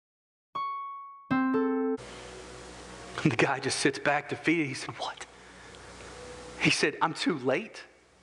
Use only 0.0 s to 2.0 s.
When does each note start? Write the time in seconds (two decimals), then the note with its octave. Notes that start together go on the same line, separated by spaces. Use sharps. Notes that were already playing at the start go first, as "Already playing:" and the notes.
0.55 C#6
1.30 C4
1.53 A4